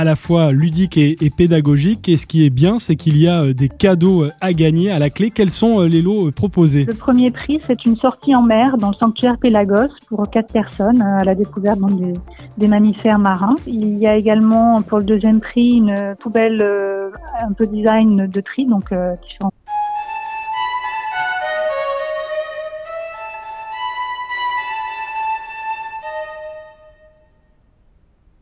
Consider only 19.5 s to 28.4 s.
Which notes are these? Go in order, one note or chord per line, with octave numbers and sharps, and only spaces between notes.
G#5
A5
A5
B5
A5
F#5
D#5
C#5
D#5
E5
A5
A5
B5
B5
A5
A5
A5
A5
D#5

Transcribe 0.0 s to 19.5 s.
la fois ludique et, et pédagogique. Et ce qui est bien, c'est qu'il y a euh, des cadeaux euh, à gagner à la clé. Quels sont euh, les lots proposés? Le premier prix, c'est une sortie en mer dans le sanctuaire Pélagos pour quatre personnes à la découverte des, mammifères marins. Il y a également pour le deuxième prix une poubelle un peu design de tri, donc différents